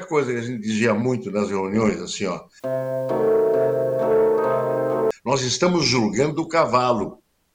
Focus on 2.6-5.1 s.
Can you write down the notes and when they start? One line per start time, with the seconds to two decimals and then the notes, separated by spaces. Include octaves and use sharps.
2.64 C3
3.09 D#3 F#3 A3
3.54 C3
3.99 D#3 F#3 A3
4.38 D#4
4.44 C3 C4
4.90 F#3 A3